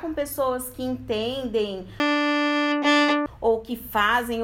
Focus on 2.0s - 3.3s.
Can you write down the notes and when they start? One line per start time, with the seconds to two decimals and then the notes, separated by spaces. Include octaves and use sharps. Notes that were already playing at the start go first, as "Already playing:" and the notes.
Already playing: D4
2.83 D4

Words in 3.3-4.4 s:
ou que fazem,